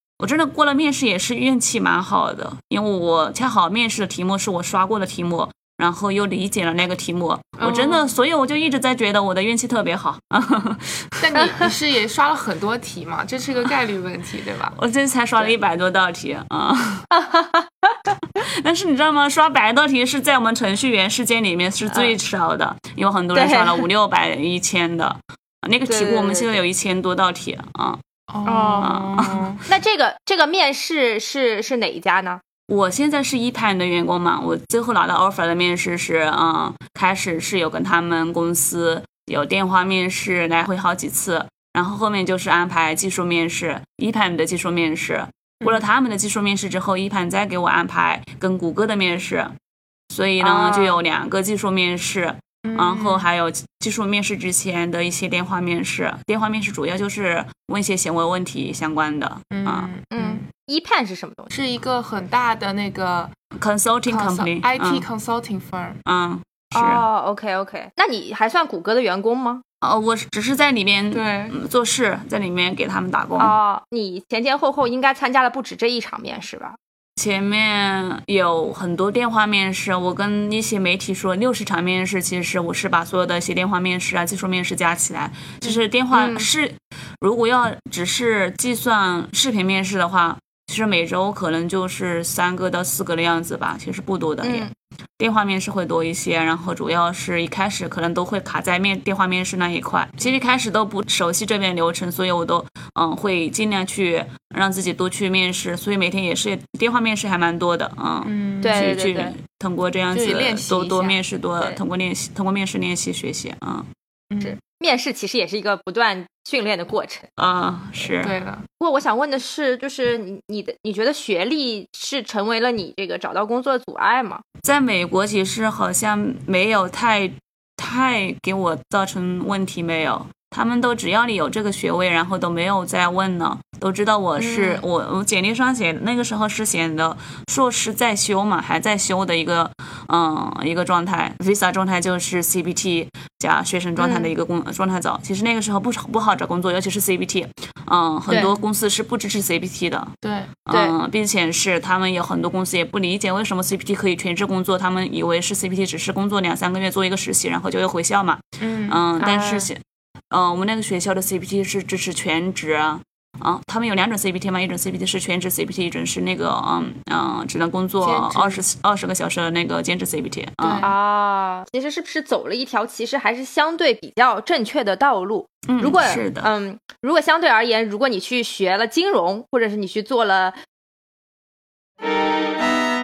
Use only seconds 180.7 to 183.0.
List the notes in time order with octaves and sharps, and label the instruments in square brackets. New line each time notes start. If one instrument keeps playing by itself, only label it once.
[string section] G3 D#4 G4 [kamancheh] A4 A#4
[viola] B3 A#5 [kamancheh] E5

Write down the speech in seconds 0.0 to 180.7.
我真的过了面试也是运气蛮好的，因为我恰好面试的题目是我刷过的题目，然后又理解了那个题目，我真的，所以我就一直在觉得我的运气特别好。但你你是也刷了很多题嘛？这是个概率问题，对吧？我这次才刷了一百多道题啊！但是你知道吗？刷百道题是在我们程序员世界里面是最少的，有很多人刷了五六百、一千的。那个题对对库我们现在有一千多道题啊！哦， 那这个这个面试是是哪一家呢？我现在是一盘的员工嘛，我最后拿到 offer 的面试是，嗯，开始是有跟他们公司 有电话面试，来回好几次，然后后面就是安排技术面试，一盘的技术面试。过了他们的技术面试之后，一盘再给我安排跟谷歌的面试，所以呢啊就有两个技术面试，嗯然后还有技术面试之前的一些电话面试。电话面试主要就是问一些行为问题相关的啊嗯嗯，一判是什么东西？是一个很大的那个，consulting company，IT 嗯 consulting firm。嗯是。哦，OK OK，那你还算谷歌的员工吗？哦，我只是在里面对嗯做事，在里面给他们打工。哦，你前前后后应该参加了不止这一场面试吧？前面有很多电话面试，我跟一些媒体说六十场面试，其实我是把所有的一些电话面试啊、技术面试加起来，就是电话嗯。是、如果要只是计算视频面试的话，其实每周可能就是三个到四个的样子吧，其实不多的。嗯。电话面试会多一些，然后主要是一开始可能都会卡在面电话面试那一块。其实一开始都不熟悉这边流程，所以我都嗯会尽量去让自己多去面试，所以每天也是电话面试还蛮多的，嗯，嗯，对对去去对通过这样子多多面试，多通过练习，通过面试练习学习，嗯。是面试其实也是一个不断训练的过程。啊是，对的。不过我想问的是，就是你你的你觉得学历是成为了你这个找到工作的阻碍吗？在美国其实好像没有太太给我造成问题，没有。他们都只要你有这个学位，然后都没有再问了，都知道我是、嗯我我简历上写那个时候是写的硕士在修嘛，还在修的一个 嗯一个状态，visa 状态就是 CBT 加学生状态的一个工、状态走。其实那个时候不不好找工作，尤其是 CBT，嗯，很多公司是不支持 CBT 的。对，嗯，并且是他们有很多公司也不理解为什么 CPT 可以全职工作，他们以为是 CPT 只是工作两三个月做一个实习，然后就又回校嘛。嗯嗯，但啊是现，嗯，我们那个学校的 CPT 是支持全职啊。啊，他们有两种 C B T 嘛，一种 C B T 是全职 C B T，一种是那个嗯嗯只能工作二十二十个小时的那个兼职 C B T 啊。其实是不是走了一条其实还是相对比较正确的道路？嗯，如果是的，嗯，如果相对而言，如果你去学了金融，或者是你去做了